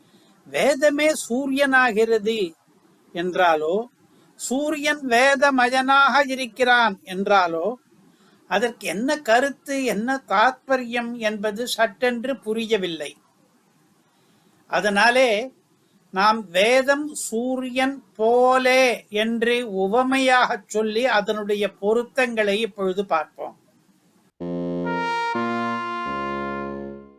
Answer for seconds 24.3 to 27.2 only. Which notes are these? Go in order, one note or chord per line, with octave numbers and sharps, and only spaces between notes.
F2
A#4
A#2 F4
C#2